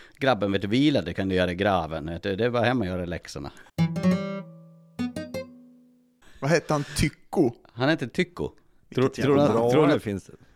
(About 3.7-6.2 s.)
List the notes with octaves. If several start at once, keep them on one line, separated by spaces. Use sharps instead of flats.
E3
G3
F#3
G3
B3
D#4
C5